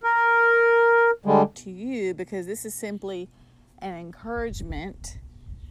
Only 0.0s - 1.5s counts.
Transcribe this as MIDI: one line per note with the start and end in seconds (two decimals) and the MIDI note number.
0.03 1.11 70
1.26 1.42 50
1.26 1.42 55
1.26 1.42 56